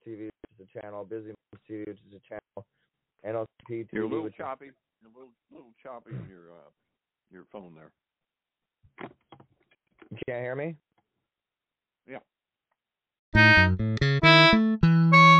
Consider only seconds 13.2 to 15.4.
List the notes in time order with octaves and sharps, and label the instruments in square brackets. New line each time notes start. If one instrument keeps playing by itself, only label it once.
[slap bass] A2 [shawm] D#4
[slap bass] F#2
A2
C#3
[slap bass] D#3 [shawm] E4
[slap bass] A3
E3
[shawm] C#5